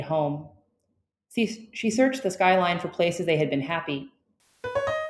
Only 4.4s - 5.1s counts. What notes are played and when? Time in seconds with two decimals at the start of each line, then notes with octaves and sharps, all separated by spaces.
4.64 B4
4.75 C#5
4.87 D#5